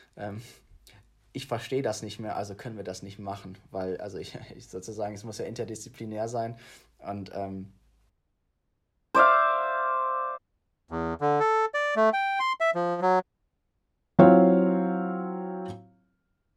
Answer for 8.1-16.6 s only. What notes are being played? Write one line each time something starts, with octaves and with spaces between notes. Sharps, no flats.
C5 D5 E5 F5
E2
D3
A4
D5
A3
G5
C6
E5
F3
F#3
F#3 C4 E4 F4 C#5 F5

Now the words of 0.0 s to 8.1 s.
ähm, ich verstehe das nicht mehr, also können wir das nicht machen, weil, also ich, ich sozusagen, es muss ja interdisziplinär sein und ähm,